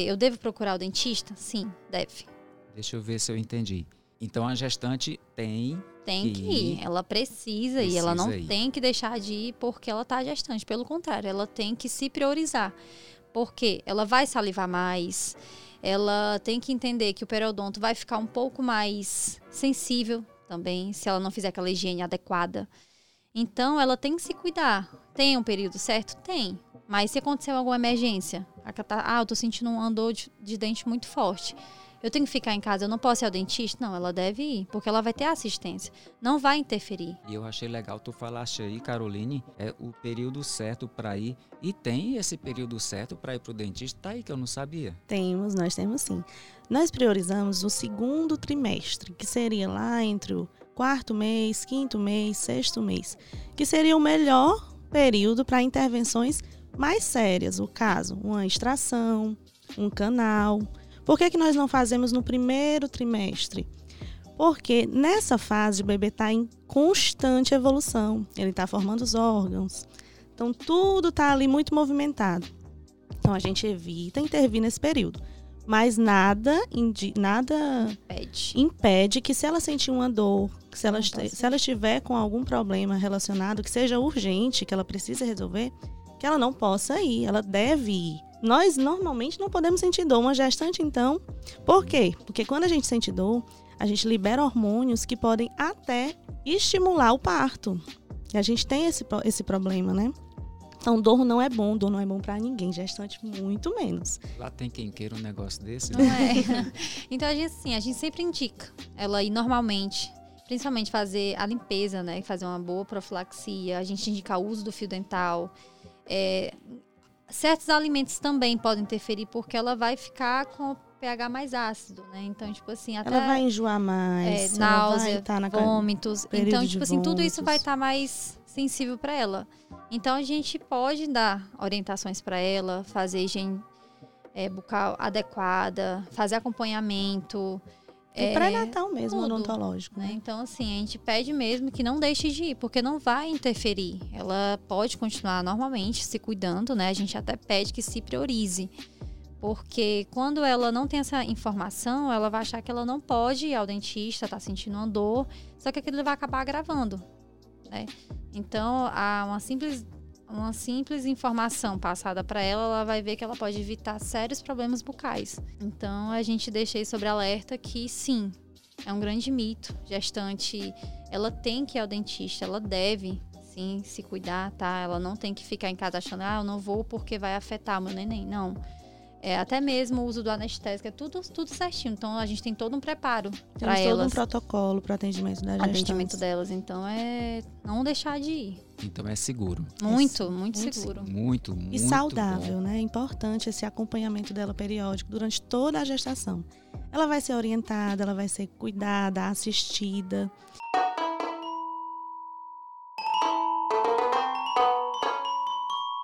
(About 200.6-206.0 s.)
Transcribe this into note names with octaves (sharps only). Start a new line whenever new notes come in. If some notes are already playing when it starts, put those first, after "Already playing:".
Already playing: A#5
F#4
E4
E4
B5
A5
A#5
B5
E4 C6
A3
A#3
B3
C4 C#6
A#5
B5
B3 C6
C6
C#4 B5
B5
C6
C#6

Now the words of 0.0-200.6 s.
Eu devo procurar o dentista? Sim, deve. Deixa eu ver se eu entendi. Então a gestante tem tem que, que ir. Ela precisa, precisa, e ela não ir. tem que deixar de ir porque ela está gestante. Pelo contrário, ela tem que se priorizar. Porque ela vai salivar mais, ela tem que entender que o periodonto vai ficar um pouco mais sensível também, se ela não fizer aquela higiene adequada. Então, ela tem que se cuidar. Tem um período certo? Tem. Mas se aconteceu alguma emergência, ah, eu tô sentindo um andor de, de dente muito forte. Eu tenho que ficar em casa, eu não posso ir ao dentista? Não, ela deve ir, porque ela vai ter assistência. Não vai interferir. E eu achei legal, tu falaste aí, Caroline, é o período certo para ir. E tem esse período certo para ir para o dentista? Tá aí que eu não sabia. Temos, nós temos sim. Nós priorizamos o segundo trimestre, que seria lá entre o quarto mês, quinto mês, sexto mês, que seria o melhor período para intervenções mais sérias, o caso, uma extração, um canal. Por que, que nós não fazemos no primeiro trimestre? Porque nessa fase o bebê está em constante evolução, ele está formando os órgãos, então tudo está ali muito movimentado. Então a gente evita intervir nesse período mas nada, nada impede. impede que se ela sentir uma dor, se ela, se ela estiver com algum problema relacionado, que seja urgente, que ela precisa resolver, que ela não possa ir, ela deve ir. Nós normalmente não podemos sentir dor, uma gestante então. Por quê? Porque quando a gente sente dor, a gente libera hormônios que podem até estimular o parto. E a gente tem esse, esse problema, né? Então, dor não é bom, dor não é bom para ninguém, gestante muito menos. Lá tem quem queira um negócio desse? Não é. então, a gente, assim, a gente sempre indica ela ir normalmente, principalmente fazer a limpeza, né? Fazer uma boa profilaxia, a gente indica o uso do fio dental. É, certos alimentos também podem interferir porque ela vai ficar com o pH mais ácido, né? Então, tipo assim, até... Ela vai enjoar mais. É, náusea, tá vômitos. Então, tipo assim, tudo isso vai estar tá mais sensível para ela. Então a gente pode dar orientações para ela, fazer higiene é, bucal adequada, fazer acompanhamento. É, pré-natal mesmo, tudo, odontológico. Né? né? Então, assim, a gente pede mesmo que não deixe de ir, porque não vai interferir. Ela pode continuar normalmente se cuidando, né? A gente até pede que se priorize. Porque quando ela não tem essa informação, ela vai achar que ela não pode ir ao dentista, tá sentindo uma dor, só que aquilo vai acabar agravando. Né? Então, a uma simples uma simples informação passada para ela, ela vai ver que ela pode evitar sérios problemas bucais. Então, a gente deixei sobre alerta que sim, É um grande mito. Gestante, ela tem que ir ao dentista, ela deve sim se cuidar, tá? Ela não tem que ficar em casa achando, ah, eu não vou porque vai afetar meu neném. Não. É, até mesmo o uso do anestésico, é tudo, tudo certinho. Então a gente tem todo um preparo para elas. todo um protocolo para atendimento das gestantes. Atendimento delas. Então é não deixar de ir. Então é seguro. Muito, é, muito, muito, seguro. Muito, muito. E saudável, bom. né? É importante esse acompanhamento dela periódico durante toda a gestação. Ela vai ser orientada, ela vai ser cuidada, assistida.